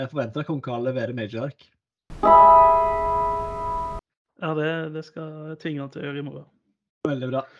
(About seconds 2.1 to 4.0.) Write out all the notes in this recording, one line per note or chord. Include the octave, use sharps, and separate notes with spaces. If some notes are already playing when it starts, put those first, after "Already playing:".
G#4 E5 B5